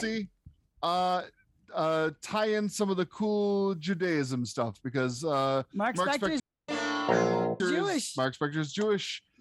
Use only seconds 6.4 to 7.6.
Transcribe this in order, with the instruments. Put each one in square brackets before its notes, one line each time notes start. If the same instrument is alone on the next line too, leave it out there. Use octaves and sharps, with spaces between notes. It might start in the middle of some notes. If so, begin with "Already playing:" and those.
[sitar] A2 A#3 D4
[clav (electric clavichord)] A#1 A#5 [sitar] F#3 F4